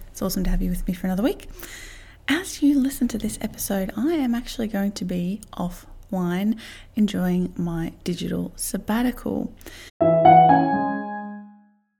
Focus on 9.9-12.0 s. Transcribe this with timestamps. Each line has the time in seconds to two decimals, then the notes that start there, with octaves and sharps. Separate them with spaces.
10.01 E3 E5
10.25 E3 F#5
10.49 C#4 G#5
10.73 G#3